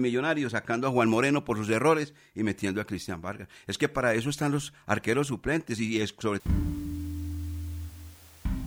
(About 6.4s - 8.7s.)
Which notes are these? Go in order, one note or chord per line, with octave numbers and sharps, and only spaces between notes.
E2 D4
C4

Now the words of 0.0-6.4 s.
Millonarios, sacando a Juan Moreno por sus errores y metiendo a Cristian Vargas. Es que para eso están los arqueros suplentes y sobre